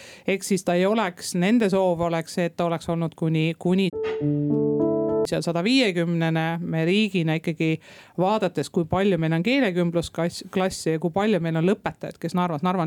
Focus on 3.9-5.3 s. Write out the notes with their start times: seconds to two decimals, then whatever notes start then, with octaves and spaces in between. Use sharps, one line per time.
3.93 A4
4.21 D3
4.50 A3
4.80 E4
5.08 A4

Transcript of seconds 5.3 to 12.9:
seal sada viiekümnene, me riigina ikkagi vaadates, kui palju meil on keelekümblusklassi ja kui palju meil on lõpetajaid, kes Narvas, Narva